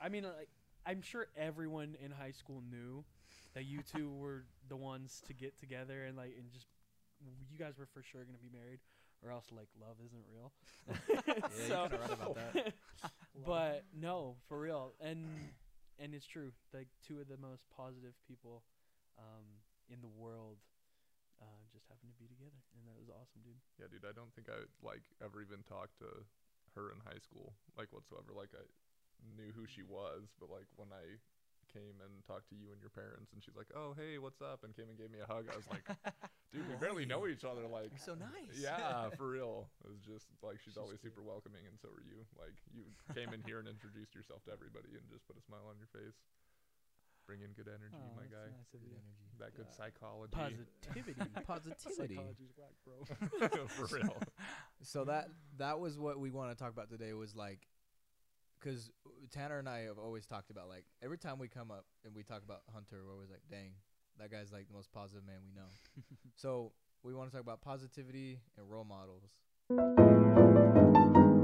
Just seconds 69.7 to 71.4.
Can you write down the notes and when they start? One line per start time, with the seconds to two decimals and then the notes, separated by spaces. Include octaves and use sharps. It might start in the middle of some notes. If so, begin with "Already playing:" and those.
Already playing: B3
69.78 E5
69.97 A2 F3 G#3 B3 D#5
70.36 A2 F3 G#3 B3 D5
70.56 D5
70.75 G2 D#3 G#3 B3 D#5
70.95 A5
71.14 G2 D#3 G#3 B3 A#5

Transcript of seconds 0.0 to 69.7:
I mean, like I'm sure everyone in high school knew that you two were the ones to get together and like and just you guys were for sure gonna be married, or else like love isn't real. Yeah, So- you kind of right about that. but no, for real, and and it's true. Like two of the most positive people um, in the world uh, just happened to be together, and that was awesome, dude. Yeah, dude. I don't think I like ever even talked to her in high school, like whatsoever. Like I knew who she was, but like when I came and talked to you and your parents, and she's like, "Oh, hey, what's up?" and came and gave me a hug. I was like, "Dude, we barely know each other." Like, You're so nice. yeah, for real. It was just like she's, She's always cute. super welcoming, and so are you. Like you came in here and introduced yourself to everybody, and just put a smile on your face. Bring in good energy, Oh, my that's guy. nice of Good energy. That good Yeah. psychology. Positivity. Positivity. Psychology's whack, bro. for real. So that that was what we want to talk about today was like, because Tanner and I have always talked about like every time we come up and we talk about Hunter, we're always like, dang, that guy's like the most positive man we know. so we want to talk about positivity and role models,